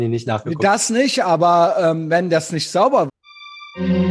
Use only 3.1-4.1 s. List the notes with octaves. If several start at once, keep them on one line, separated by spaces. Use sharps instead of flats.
D6
F2 F#3 C5 A#5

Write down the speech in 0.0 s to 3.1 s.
die nicht nachgeguckt. Das nicht, aber ähm, wenn das nicht sauber